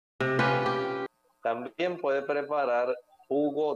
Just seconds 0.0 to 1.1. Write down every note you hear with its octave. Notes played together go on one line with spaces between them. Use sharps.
C3
C#4 F4 G4 B4
G4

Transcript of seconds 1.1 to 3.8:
También puede preparar jugo